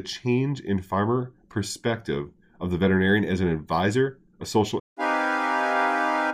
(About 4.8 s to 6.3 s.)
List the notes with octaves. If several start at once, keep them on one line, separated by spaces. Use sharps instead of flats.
C4 D#4 G4 B4 F5 G#5